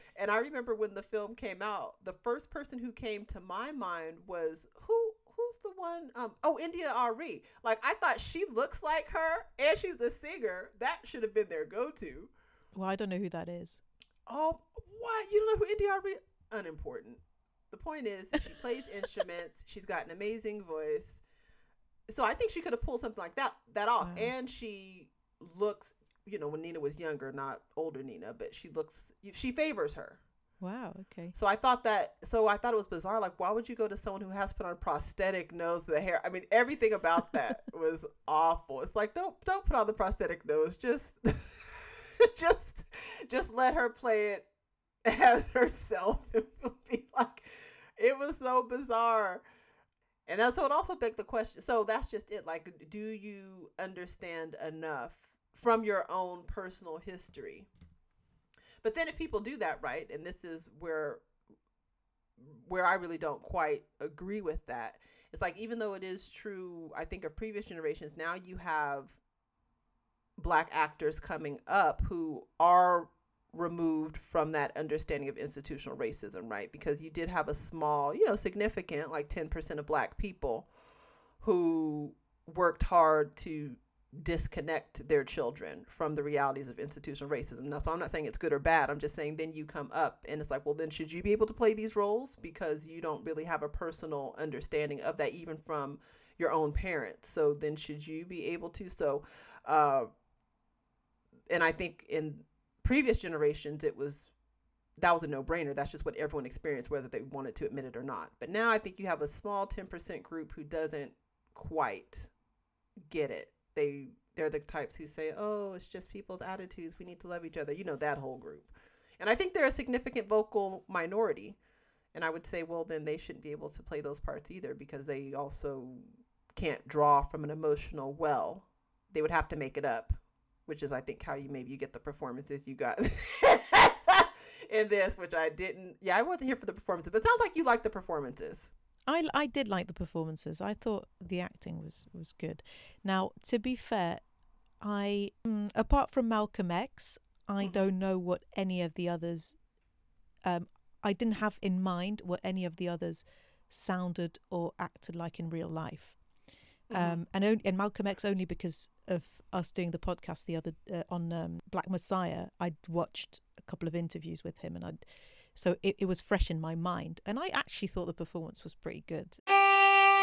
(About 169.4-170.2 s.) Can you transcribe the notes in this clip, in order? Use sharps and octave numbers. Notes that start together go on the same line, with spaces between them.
G4